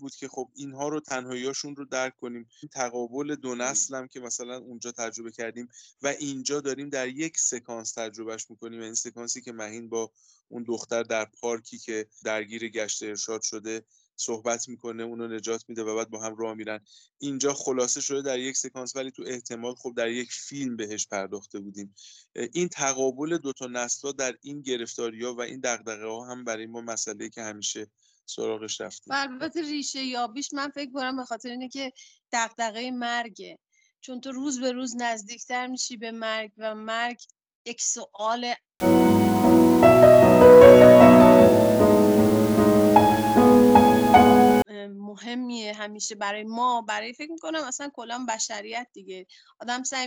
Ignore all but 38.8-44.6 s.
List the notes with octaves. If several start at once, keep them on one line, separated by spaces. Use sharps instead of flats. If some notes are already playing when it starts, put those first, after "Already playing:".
Already playing: G#2 F#3 B3 E4 F#5
G#2
F#3 B3 E4
B2 E5
D#5
F#3 B3 D#4
B4
B2 C#5
D#5
F#3 B3 D#4 E5
A5
A2
G#3 D#4
A2
G#3 D#4
A2 G#5
G#3 B3
A2 G#5
G#3 B3 F#5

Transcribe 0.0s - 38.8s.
بود که خب اینها رو تنهاییاشون رو درک کنیم. تقابل دو نسل هم که مثلا اونجا تجربه کردیم و اینجا داریم در یک سکانس تجربهش می‌کنیم. این سکانسی که مهین با اون دختر در پارکی که درگیر گشت ارشاد شده صحبت می‌کنه اونو نجات میده و بعد با هم راه میرن. اینجا خلاصه شده در یک سکانس ولی تو احتمال خب در یک فیلم بهش پرداخته بودیم. این تقابل دو تا نسلا در این گرفتاری ها و این دغدغه ها هم برای ما مسئله که همیشه سراغش رفتیم البته ریشه یابیش من فکر کنم به خاطر اینه که دغدغه مرگه. چون تو روز به روز نزدیکتر میشی به مرگ و مرگ یک سوال